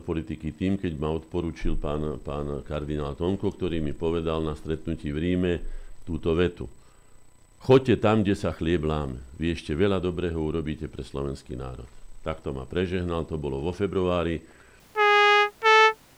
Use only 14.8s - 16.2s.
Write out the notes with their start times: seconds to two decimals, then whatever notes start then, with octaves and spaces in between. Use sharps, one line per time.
14.98 G#4
15.64 A4